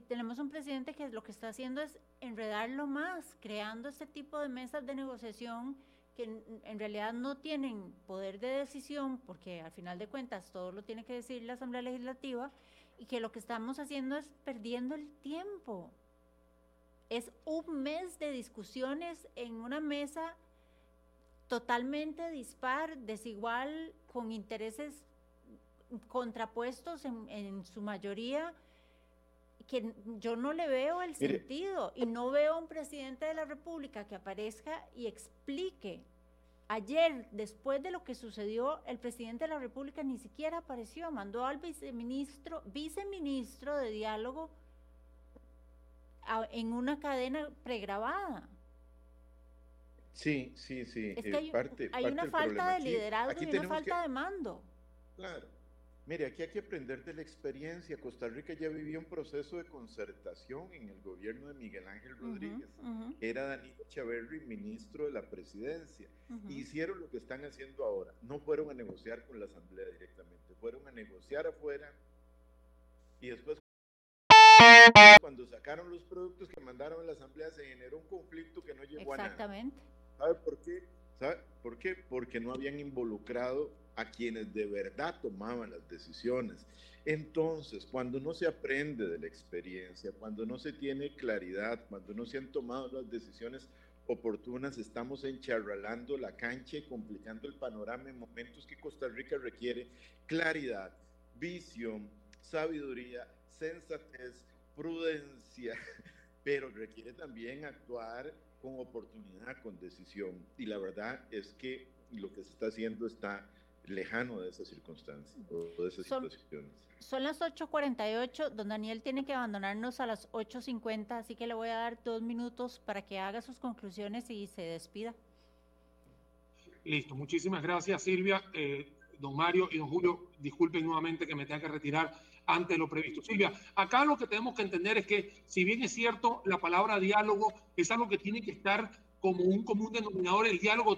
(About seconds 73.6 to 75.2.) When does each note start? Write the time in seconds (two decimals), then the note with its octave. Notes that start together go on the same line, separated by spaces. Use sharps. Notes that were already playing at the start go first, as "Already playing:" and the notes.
74.32 A4
74.60 A#3
74.96 G#3